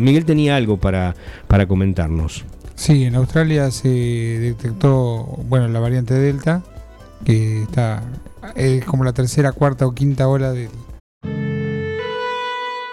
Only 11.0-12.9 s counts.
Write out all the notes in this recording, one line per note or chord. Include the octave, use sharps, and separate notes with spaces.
F#2 C#3 E3 G#3 A4
B4